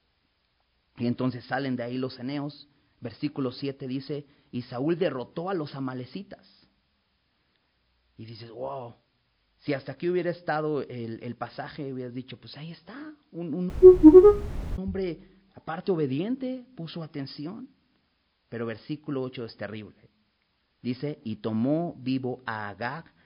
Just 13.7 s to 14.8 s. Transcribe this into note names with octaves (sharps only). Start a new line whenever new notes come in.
F#4
D#4
F#4
G#4